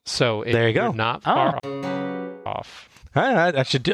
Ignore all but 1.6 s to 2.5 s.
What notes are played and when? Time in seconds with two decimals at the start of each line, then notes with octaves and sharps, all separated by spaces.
1.63 C#3
1.83 F#3 C#4 G4 B4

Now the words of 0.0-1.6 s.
So it, There you go. you're not far Oh.